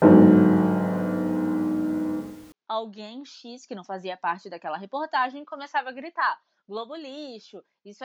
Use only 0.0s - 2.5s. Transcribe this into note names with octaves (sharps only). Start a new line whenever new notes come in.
G1 G#2 F#3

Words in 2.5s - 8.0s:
alguém X que não fazia parte daquela reportagem, e começava a gritar: Globo lixo, isso